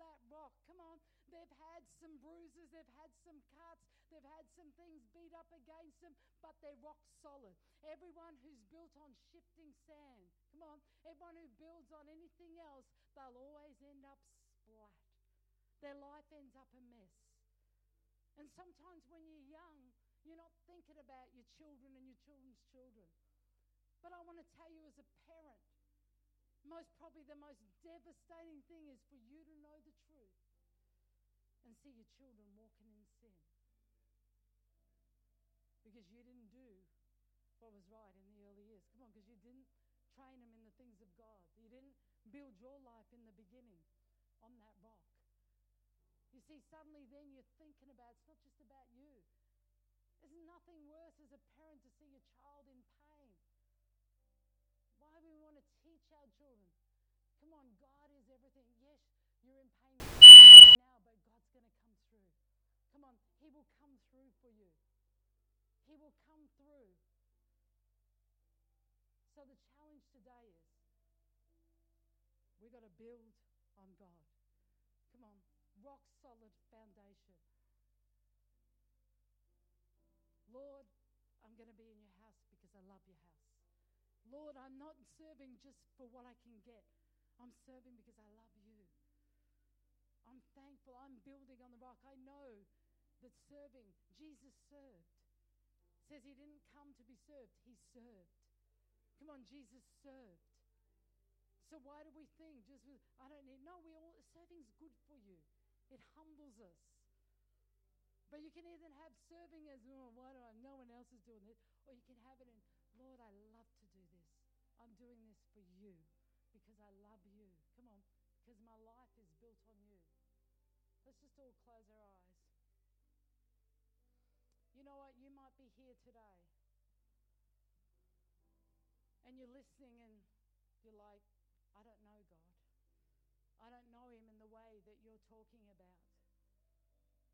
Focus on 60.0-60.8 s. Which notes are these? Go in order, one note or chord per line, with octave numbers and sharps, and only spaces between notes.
F#7